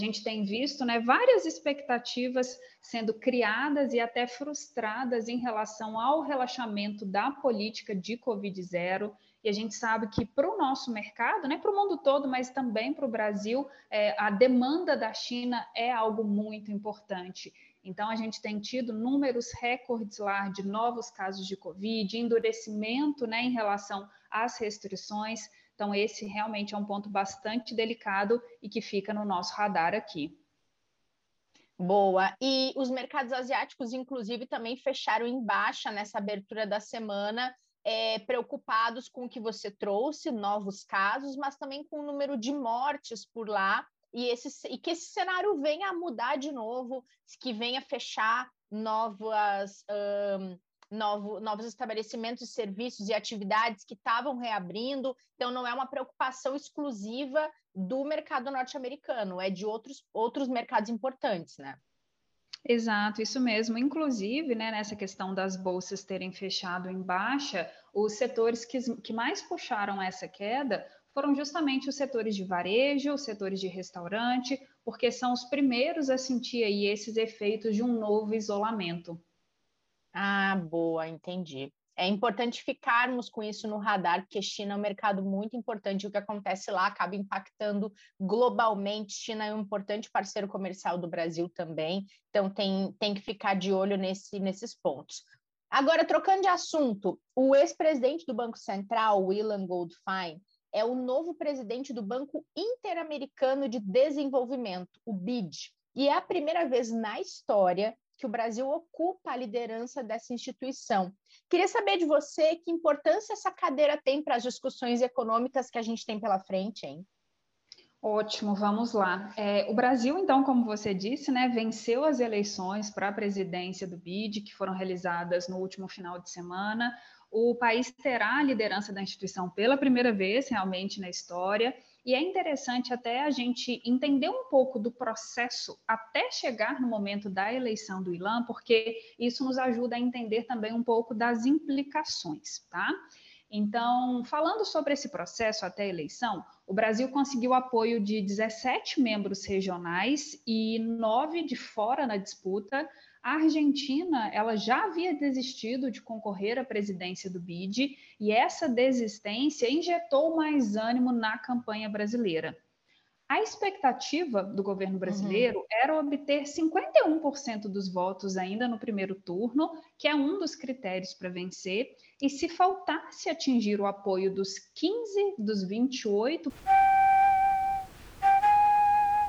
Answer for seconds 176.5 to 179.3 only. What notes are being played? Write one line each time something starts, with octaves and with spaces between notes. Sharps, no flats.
G5
G5
G#5